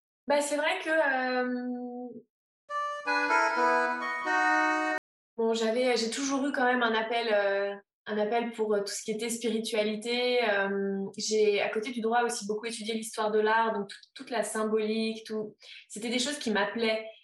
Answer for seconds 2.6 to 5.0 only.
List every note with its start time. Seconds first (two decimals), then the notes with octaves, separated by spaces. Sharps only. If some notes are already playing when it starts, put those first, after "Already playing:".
2.70 D5
3.06 D4 B4 G#5
3.29 E4 A4 A#4
3.57 B3 E4 B4
4.01 D#5 C#6
4.25 D#4 F#4